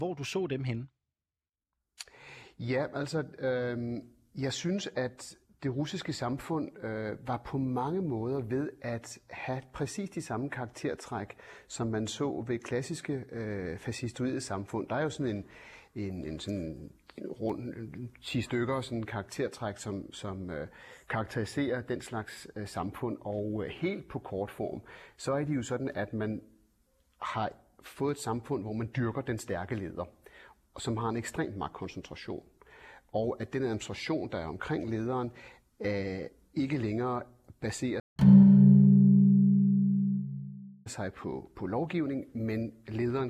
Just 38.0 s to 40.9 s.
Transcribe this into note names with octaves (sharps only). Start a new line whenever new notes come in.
C#3 G3